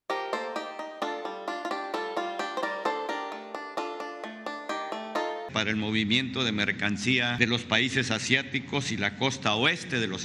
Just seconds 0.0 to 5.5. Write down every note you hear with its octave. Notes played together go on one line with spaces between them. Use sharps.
F3 G4 A#4
A#3 A4 C5
D#4 G4
D#4
D4 F4 A4
G3
D4 F4
F4
D4 G4
G3 F4 A4
G3 F4
D4 G4
C5
G3 A#4 D5
D4 A4 C5
D4 G4 A#4
A3
D4
D4 F4 A4
D4
A3
D4
D#3 G4
A3
D#4 F4 A4